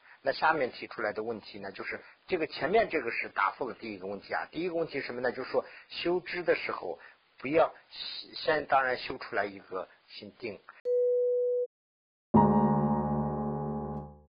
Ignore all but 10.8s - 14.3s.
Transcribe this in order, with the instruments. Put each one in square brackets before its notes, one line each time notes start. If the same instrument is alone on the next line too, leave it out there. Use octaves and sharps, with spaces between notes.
[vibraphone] B4
[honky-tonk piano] D2 G#3 A#5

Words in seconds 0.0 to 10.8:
那下面提出来的问题呢，就是这个前面这个是答复了第一个问题啊。第一个问题什么呢？就是说修知的时候，不要先当然修出来一个心定，